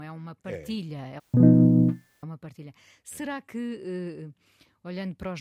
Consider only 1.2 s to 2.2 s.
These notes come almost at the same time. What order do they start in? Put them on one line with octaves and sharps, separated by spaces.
B2 B3 F3 D#4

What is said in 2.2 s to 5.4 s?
uma partilha. Será que, uh, olhando para os